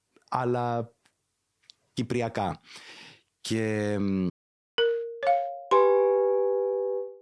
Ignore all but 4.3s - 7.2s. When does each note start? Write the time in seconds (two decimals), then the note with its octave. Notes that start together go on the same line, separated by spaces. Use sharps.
4.78 A#4
5.23 C#5 F5
5.71 G4 B4 G#5 C6